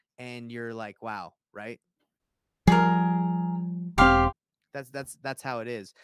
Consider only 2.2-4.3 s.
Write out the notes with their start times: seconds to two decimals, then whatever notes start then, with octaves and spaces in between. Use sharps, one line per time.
2.67 F3 G3 G#4 A#4
3.98 E1 C4 G4 F5 C6